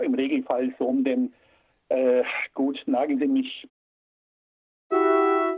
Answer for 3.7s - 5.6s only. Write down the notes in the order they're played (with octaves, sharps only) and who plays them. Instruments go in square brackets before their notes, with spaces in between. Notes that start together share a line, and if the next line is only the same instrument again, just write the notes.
[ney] E4 [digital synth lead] F#4 [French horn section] G4 [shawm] E5